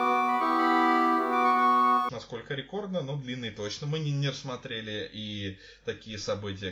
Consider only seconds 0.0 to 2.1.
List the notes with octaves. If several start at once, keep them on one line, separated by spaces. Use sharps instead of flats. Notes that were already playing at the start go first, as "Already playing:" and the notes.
Already playing: B3 F#4 D6
B5
B3 E4 G4 C#6
B5
B3 F#4
D6
C#6
C#6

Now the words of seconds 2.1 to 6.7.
насколько рекордно, но длинный точно. Мы не, не рассмотрели и такие события,